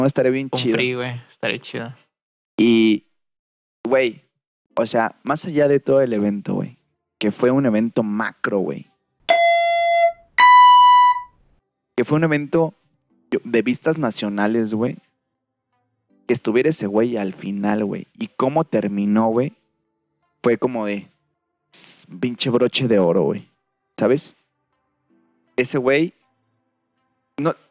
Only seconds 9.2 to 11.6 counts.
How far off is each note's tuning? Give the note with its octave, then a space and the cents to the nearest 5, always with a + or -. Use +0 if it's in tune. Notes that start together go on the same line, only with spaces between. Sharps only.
F5 -40
B5 +5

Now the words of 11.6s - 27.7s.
que fue un evento de vistas nacionales, güey, que estuviera ese güey al final, güey, y cómo terminó, güey, fue como de pinche broche de oro, güey, ¿sabes? Ese güey, no,